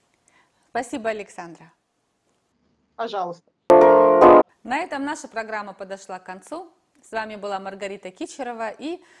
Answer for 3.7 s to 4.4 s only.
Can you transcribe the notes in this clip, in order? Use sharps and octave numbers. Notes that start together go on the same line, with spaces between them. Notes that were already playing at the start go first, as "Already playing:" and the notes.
Already playing: F3 A3 D4 F4
A#4
G#3 B3 D4 F4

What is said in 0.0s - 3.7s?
Спасибо, Александра. Пожалуйста.